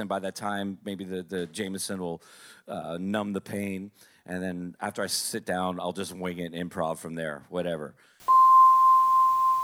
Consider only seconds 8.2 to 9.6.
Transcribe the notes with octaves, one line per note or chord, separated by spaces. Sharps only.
C6